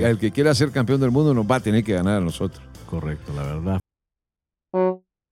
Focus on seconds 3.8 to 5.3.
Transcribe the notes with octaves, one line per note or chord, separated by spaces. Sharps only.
F#3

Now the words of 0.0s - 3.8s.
el que quiera ser campeón del mundo nos va a tener que ganar a nosotros. Correcto, la verdad.